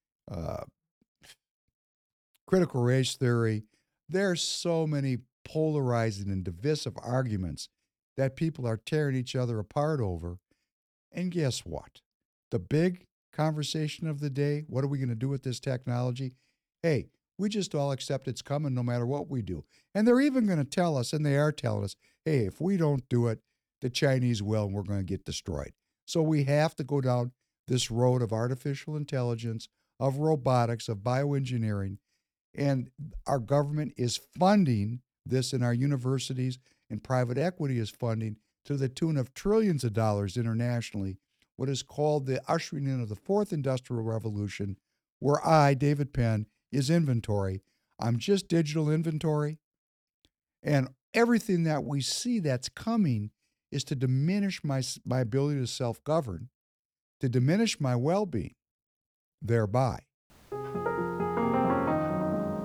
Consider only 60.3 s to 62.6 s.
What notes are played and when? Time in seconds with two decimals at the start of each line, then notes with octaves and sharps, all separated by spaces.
60.52 C3 G#4
60.75 F2 G#4
60.86 A#4
60.98 F3
61.19 F2 G#4
61.37 A#3
61.42 C3
61.53 C4
61.65 F2
61.70 C#4
61.87 D#3 D#4
62.10 F#2
62.21 D#4
62.32 G#3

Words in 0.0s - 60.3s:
uh, critical race theory. There's so many polarizing and divisive arguments that people are tearing each other apart over. And guess what? The big conversation of the day what are we going to do with this technology? Hey, we just all accept it's coming no matter what we do. And they're even going to tell us, and they are telling us, hey, if we don't do it, the Chinese will, and we're going to get destroyed. So we have to go down this road of artificial intelligence, of robotics, of bioengineering. And our government is funding this in our universities, and private equity is funding to the tune of trillions of dollars internationally what is called the ushering in of the fourth industrial revolution, where I, David Penn, is inventory. I'm just digital inventory. And everything that we see that's coming is to diminish my, my ability to self govern, to diminish my well being thereby,